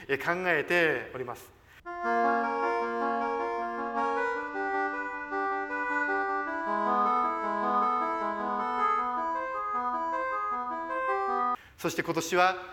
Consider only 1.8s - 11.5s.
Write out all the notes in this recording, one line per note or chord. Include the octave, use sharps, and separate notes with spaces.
F4
A#3
C#4
A#4
F4
A#3
C#4
A#4
F4
A#3
C#4
A#4
B4
D4
G4
D4
B4
D4
G4
D4
B4
D4
G4
D4
E4
G#3
B3
A4
E4
G#3
B3
A4
E4
G#3
B3
A4
G#4
B3
E4
C5
G#4
B3
E4
C5
G#4
B3
E4
C5
G4
B3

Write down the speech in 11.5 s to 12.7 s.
そして今年は